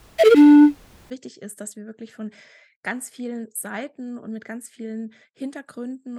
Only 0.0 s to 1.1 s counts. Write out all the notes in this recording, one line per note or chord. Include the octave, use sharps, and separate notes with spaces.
E5
A4
A#4
D4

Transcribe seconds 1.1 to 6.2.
wichtig ist, dass wir wirklich von ganz vielen Seiten und mit ganz vielen Hintergründen